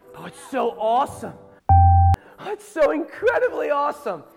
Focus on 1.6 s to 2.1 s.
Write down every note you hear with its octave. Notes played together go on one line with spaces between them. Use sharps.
F2 G5